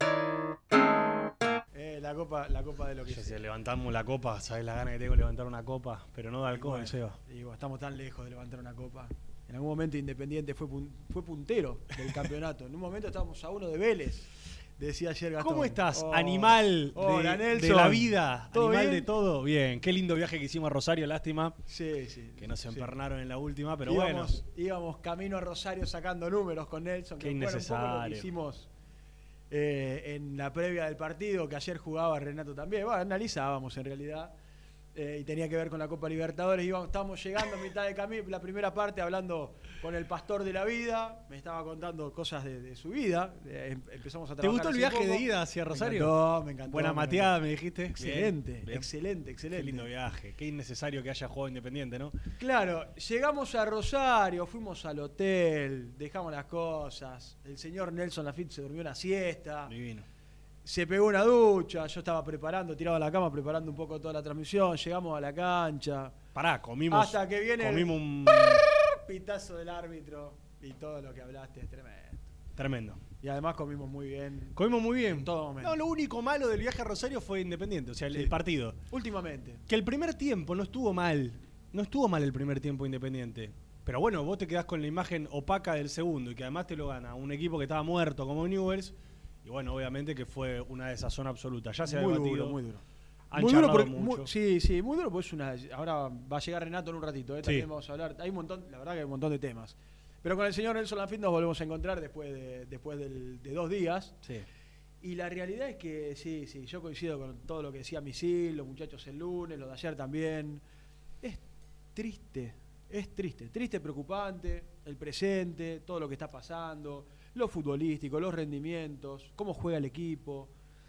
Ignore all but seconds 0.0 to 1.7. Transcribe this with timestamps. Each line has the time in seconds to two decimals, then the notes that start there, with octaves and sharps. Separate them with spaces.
0.01 D#3 E4 C#5 D5
0.71 D#3 G#3 A3 C4 C#4
1.41 A2 A#3